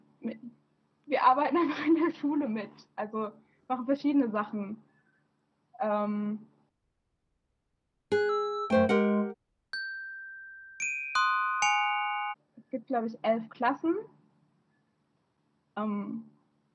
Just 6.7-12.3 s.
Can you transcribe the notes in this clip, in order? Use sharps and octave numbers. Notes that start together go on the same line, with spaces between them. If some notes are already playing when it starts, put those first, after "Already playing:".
G#4 F#6
E6
F#2 A3 C5 G5
G#3 G4 A#4 F#5
G6
D7 D#7
C6 D#6 F#6
G#5 C#7 D7 F7